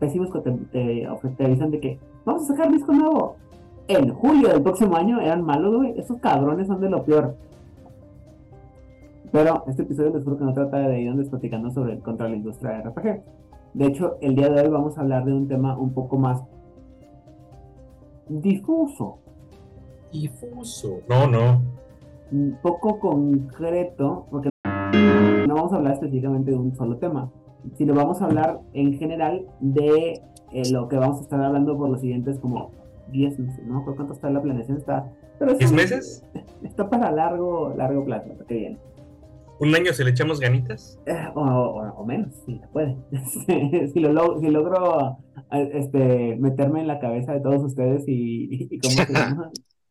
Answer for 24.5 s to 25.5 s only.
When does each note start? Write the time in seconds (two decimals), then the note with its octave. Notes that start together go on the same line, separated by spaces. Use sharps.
24.65 G2
24.93 G2 G#3 C4 F4 G#4
25.08 G2
25.14 G#2